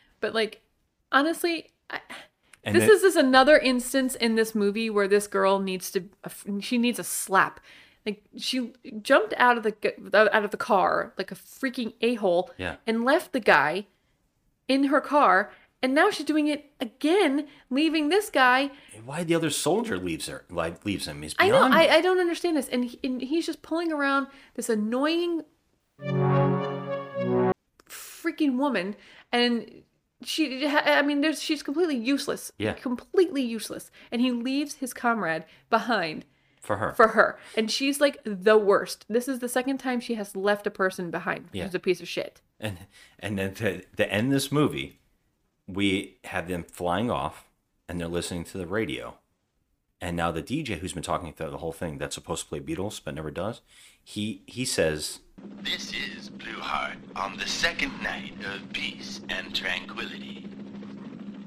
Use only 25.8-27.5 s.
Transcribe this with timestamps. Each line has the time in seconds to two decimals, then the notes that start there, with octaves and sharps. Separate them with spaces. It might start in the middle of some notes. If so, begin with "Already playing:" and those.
26.01 C#3 F#3 D5
26.28 C#5
26.56 D5
26.85 C#5
27.13 B2 F#3 C#5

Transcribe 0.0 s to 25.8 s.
But like, honestly, I, And this then- is just another instance in this movie where this girl needs to she needs a slap. Like she jumped out of the out of the car like a freaking a hole Yeah. and left the guy in her car, and now she's doing it again, leaving this guy. Why the other soldier leaves her? Why leaves him? Is I know. I, I don't understand this, and, he, and he's just pulling around this annoying